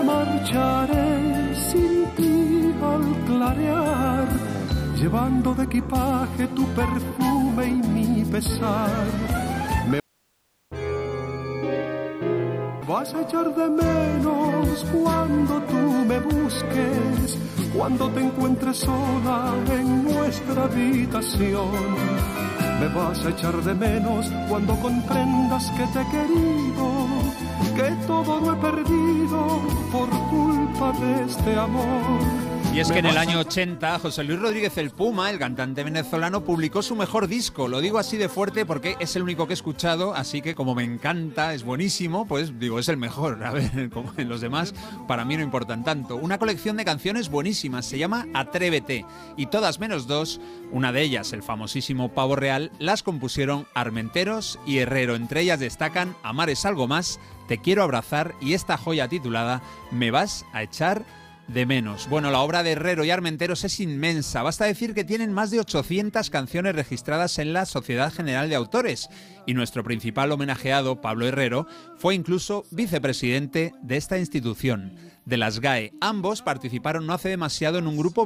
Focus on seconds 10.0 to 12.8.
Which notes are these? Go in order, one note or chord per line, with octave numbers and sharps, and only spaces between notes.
E2 C3 G#4 D6 C#7
D#4 G4 C#5
B2 F3 E4 F4 G#4